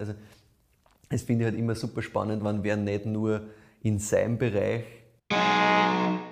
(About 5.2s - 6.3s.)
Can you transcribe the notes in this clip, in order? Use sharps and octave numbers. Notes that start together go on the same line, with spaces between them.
F#3 G#3 D#4